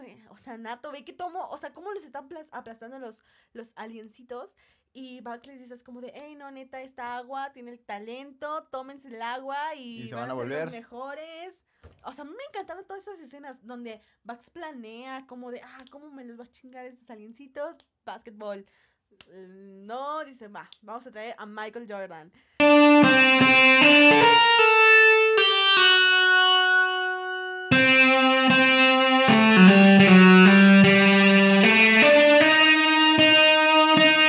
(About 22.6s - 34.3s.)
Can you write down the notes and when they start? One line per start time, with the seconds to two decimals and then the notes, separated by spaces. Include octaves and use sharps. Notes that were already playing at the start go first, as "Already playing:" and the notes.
Already playing: D4
23.04 C4
23.41 C4
23.81 D4
24.11 A4
24.21 A#4
24.59 A4
25.37 G4
25.77 F#4
27.72 C4
28.50 C4
29.28 A3
29.57 F#3
29.67 G3
30.00 G3
30.07 F#3
30.45 G3
30.84 G3
31.63 A3
32.02 D4
32.41 D#4
33.19 D#4
33.97 D#4